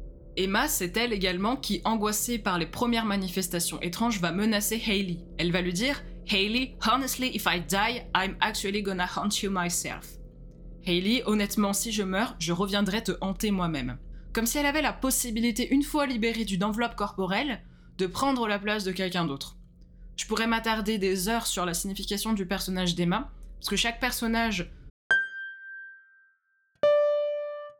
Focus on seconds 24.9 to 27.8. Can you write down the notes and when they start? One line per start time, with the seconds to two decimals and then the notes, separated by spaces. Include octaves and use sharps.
25.11 G6
26.83 D5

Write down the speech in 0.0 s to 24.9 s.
Emma, c'est elle également qui, angoissée par les premières manifestations étranges, va menacer Hailey. Elle va lui dire Hailey, honestly, if I die, I'm actually gonna haunt you myself. Hailey, honnêtement, si je meurs, je reviendrai te hanter moi-même comme si elle avait la possibilité, une fois libérée d'une enveloppe corporelle, de prendre la place de quelqu'un d'autre. Je pourrais m'attarder des heures sur la signification du personnage d'Emma, parce que chaque personnage